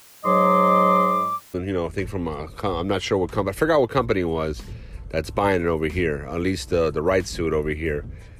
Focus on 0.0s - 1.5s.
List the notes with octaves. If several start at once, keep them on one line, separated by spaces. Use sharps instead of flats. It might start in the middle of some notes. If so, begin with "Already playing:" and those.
G#2 F#3 C#5 D#5 C6 D6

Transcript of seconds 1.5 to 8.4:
And you know, I think from a, I'm not sure what company. I forgot what company it was that's buying it over here. At least the the rights to it over here.